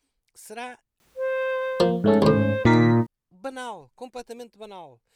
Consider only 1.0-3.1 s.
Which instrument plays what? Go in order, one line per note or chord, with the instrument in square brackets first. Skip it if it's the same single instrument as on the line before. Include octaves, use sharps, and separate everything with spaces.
[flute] C5
[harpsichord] F3 [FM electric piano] A#3
[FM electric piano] G#2 A3 C#4 [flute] A4
[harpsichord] D#2 A2 [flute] C5
[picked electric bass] A#2 [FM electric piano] D#3 A#4 B6 [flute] D#4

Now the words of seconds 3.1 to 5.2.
banal, completamente banal.